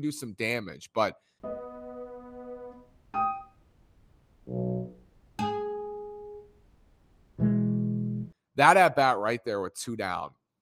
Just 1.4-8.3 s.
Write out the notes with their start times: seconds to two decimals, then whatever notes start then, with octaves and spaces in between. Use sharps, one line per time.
1.43 B3 D#5
3.14 G5 D#6
4.48 B1
5.39 G#4
7.38 B2 E3 G#3